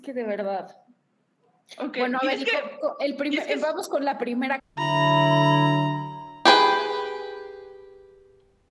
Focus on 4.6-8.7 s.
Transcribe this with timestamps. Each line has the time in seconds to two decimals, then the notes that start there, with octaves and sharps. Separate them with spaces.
4.78 D3 F#3 E4 A#5 B5
6.45 G4 G#4 B4 G5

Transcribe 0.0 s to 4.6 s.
que de verdad. Ok, Bueno, a ver, es que- el primer, y es que es- vamos con la primera